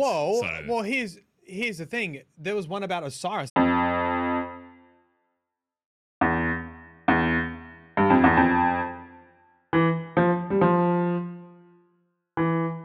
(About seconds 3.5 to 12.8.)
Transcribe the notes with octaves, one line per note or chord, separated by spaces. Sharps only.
F2
E2
E2
G2
F2
E2
F2
E3
F3
G3
F3
E3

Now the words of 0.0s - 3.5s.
Well, sort of- well, here's here's the thing. There was one about Osiris.